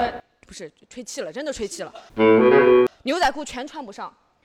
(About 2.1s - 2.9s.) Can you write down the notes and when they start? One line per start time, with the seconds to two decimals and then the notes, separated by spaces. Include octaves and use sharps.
2.19 A2
2.38 B2
2.51 C#3
2.59 B2